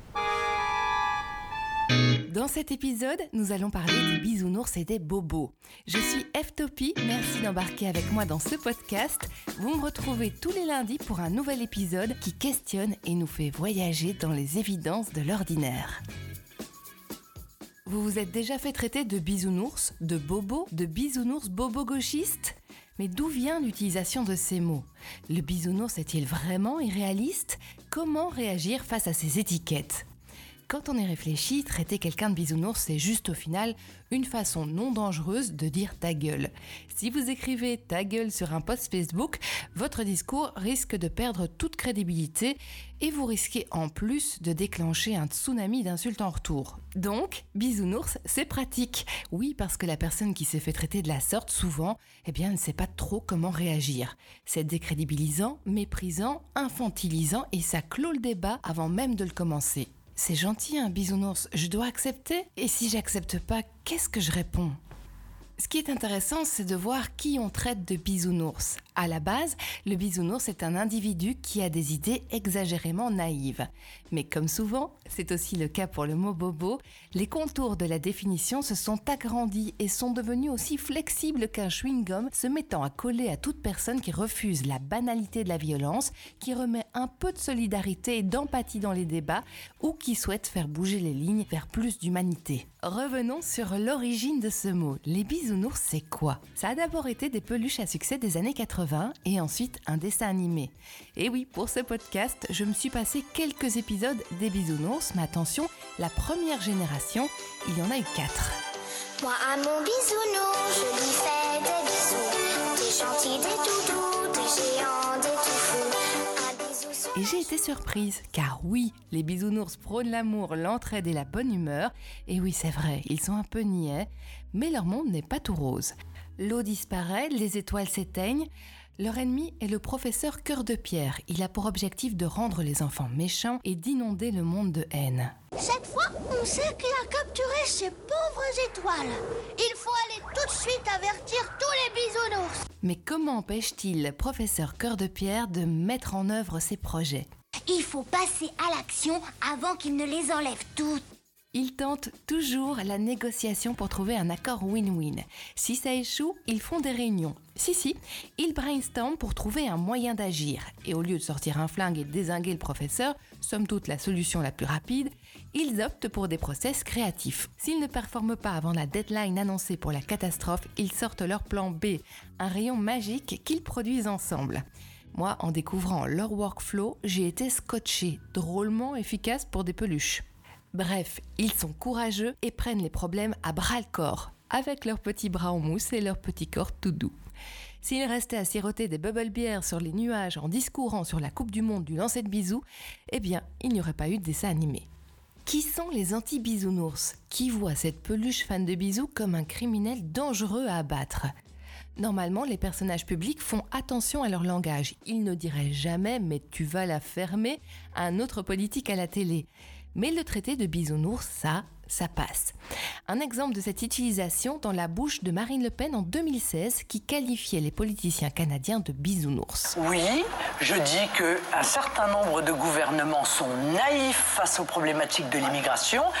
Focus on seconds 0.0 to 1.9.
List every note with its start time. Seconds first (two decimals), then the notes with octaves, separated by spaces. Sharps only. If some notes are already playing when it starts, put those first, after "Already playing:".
0.15 G#3 G#4 A#4 G#5 D6
0.58 A5 B5
1.51 A5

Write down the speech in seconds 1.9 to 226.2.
Dans cet épisode, nous allons parler des bisounours et des bobos. Je suis F-Topie, merci d'embarquer avec moi dans ce podcast. Vous me retrouvez tous les lundis pour un nouvel épisode qui questionne et nous fait voyager dans les évidences de l'ordinaire. Vous vous êtes déjà fait traiter de bisounours, de bobo, de bisounours bobo-gauchiste? Mais d'où vient l'utilisation de ces mots? Le bisounours est-il vraiment irréaliste? Comment réagir face à ces étiquettes? Quand on y réfléchit, traiter quelqu'un de bisounours, c'est juste au final une façon non dangereuse de dire ta gueule. Si vous écrivez ta gueule sur un post Facebook, votre discours risque de perdre toute crédibilité et vous risquez en plus de déclencher un tsunami d'insultes en retour. Donc, bisounours, c'est pratique. Oui, parce que la personne qui s'est fait traiter de la sorte, souvent, eh bien, ne sait pas trop comment réagir. C'est décrédibilisant, méprisant, infantilisant et ça clôt le débat avant même de le commencer. C'est gentil un bisounours, je dois accepter. Et si j'accepte pas, qu'est-ce que je réponds? Ce qui est intéressant, c'est de voir qui on traite de bisounours. À la base, le bisounours est un individu qui a des idées exagérément naïves. Mais comme souvent, c'est aussi le cas pour le mot bobo, les contours de la définition se sont agrandis et sont devenus aussi flexibles qu'un chewing-gum se mettant à coller à toute personne qui refuse la banalité de la violence, qui remet un peu de solidarité et d'empathie dans les débats ou qui souhaite faire bouger les lignes vers plus d'humanité. Revenons sur l'origine de ce mot. Les bisounours, c'est quoi? Ça a d'abord été des peluches à succès des années 80 et ensuite un dessin animé. Et oui, pour ce podcast, je me suis passé quelques épisodes des bisounours, mais attention, la première génération, il y en a eu quatre. Moi à mon bisounours, je lui fais des bisous, des gentils, des toutous, des géants, des tout fous. Et j'ai été surprise, car oui, les bisounours prônent l'amour, l'entraide et la bonne humeur. Et oui, c'est vrai, ils sont un peu niais, mais leur monde n'est pas tout rose. L'eau disparaît, les étoiles s'éteignent. Leur ennemi est le professeur Cœur de Pierre. Il a pour objectif de rendre les enfants méchants et d'inonder le monde de haine. Cette fois, on sait qui a capturé ces pauvres étoiles. Il faut aller tout de suite avertir tous les bisounours. Mais comment empêche-t-il professeur Cœur de Pierre de mettre en œuvre ses projets? Il faut passer à l'action avant qu'il ne les enlève toutes. Il tente toujours la négociation pour trouver un accord win-win. Si ça échoue, ils font des réunions. Si, si, ils brainstorment pour trouver un moyen d'agir. Et au lieu de sortir un flingue et de désinguer le professeur, somme toute la solution la plus rapide, ils optent pour des process créatifs. S'ils ne performent pas avant la deadline annoncée pour la catastrophe, ils sortent leur plan B, un rayon magique qu'ils produisent ensemble. Moi, en découvrant leur workflow, j'ai été scotché, drôlement efficace pour des peluches. Bref, ils sont courageux et prennent les problèmes à bras le corps, avec leurs petits bras en mousse et leurs petits corps tout doux. S'ils restaient à siroter des bubble beer sur les nuages en discourant sur la Coupe du Monde du lancer de bisous, eh bien, il n'y aurait pas eu de dessin animé. Qui sont les anti-bisounours? Qui voient cette peluche fan de bisous comme un criminel dangereux à abattre? Normalement, les personnages publics font attention à leur langage. Ils ne diraient jamais mais tu vas la fermer à un autre politique à la télé. Mais le traité de bisounours, ça, ça passe. Un exemple de cette utilisation dans la bouche de Marine Le Pen en 2016 qui qualifiait les politiciens canadiens de bisounours. Oui, je dis que un certain nombre de gouvernements sont naïfs face aux problématiques de l'immigration.